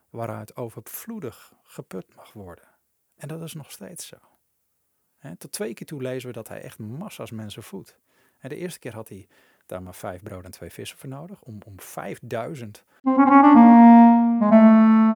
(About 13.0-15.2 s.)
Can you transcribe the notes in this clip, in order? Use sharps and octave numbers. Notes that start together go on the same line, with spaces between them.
C4
C#4
C4
C#4
D4
A#3
G#3
A3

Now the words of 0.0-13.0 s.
waaruit overvloedig geput mag worden. En dat is nog steeds zo. tot twee keer toe lezen we dat hij echt massa's mensen voedt. En de eerste keer had hij daar maar vijf brood en twee vissen voor nodig om, om 5000